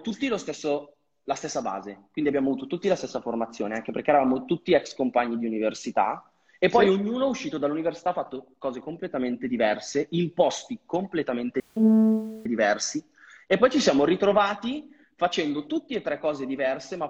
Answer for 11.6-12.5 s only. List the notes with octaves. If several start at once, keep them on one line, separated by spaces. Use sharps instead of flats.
A3